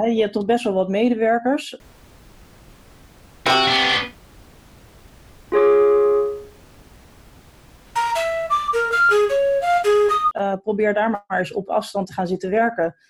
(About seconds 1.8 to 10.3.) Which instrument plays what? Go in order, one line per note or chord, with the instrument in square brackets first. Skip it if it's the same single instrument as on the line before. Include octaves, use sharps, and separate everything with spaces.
[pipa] C3 G4 [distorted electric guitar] F#4
[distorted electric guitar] B3 D4
[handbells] F4 G#4 C#5 D6
[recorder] A#5
E5
D6
A#4
F6
G#4
C#5
F5
G#4
D#6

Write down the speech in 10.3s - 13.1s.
Eh, probeer daar maar eens op afstand te gaan zitten werken.